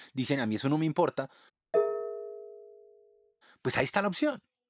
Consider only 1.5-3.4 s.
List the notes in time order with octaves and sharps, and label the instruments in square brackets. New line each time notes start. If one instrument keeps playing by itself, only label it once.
[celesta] G#4 A#4 E5